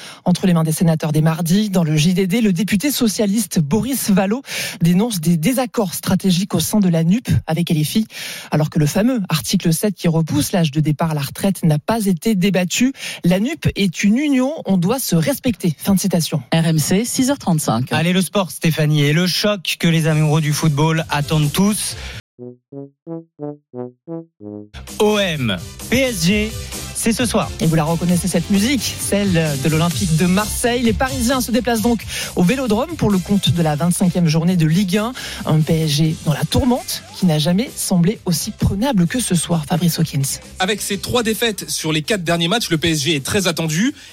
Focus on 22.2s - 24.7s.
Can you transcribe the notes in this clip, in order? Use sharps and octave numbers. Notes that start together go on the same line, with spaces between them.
B2
C#3
E3
D3
B2
E3
G#2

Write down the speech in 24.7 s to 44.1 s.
OM, PSG, c'est ce soir. Et vous la reconnaissez cette musique, celle de l'Olympique de Marseille. Les Parisiens se déplacent donc au Vélodrome pour le compte de la 25e journée de Ligue 1. Un PSG dans la tourmente qui n'a jamais semblé aussi prenable que ce soir. Fabrice Hawkins. Avec ses trois défaites sur les quatre derniers matchs, le PSG est très attendu.